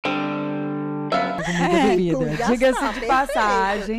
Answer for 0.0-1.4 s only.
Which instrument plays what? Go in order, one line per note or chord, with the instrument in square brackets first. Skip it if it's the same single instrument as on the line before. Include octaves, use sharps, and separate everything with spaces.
[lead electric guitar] D3 G3 [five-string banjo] C4
[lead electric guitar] F#2 B3 [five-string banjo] E5 F5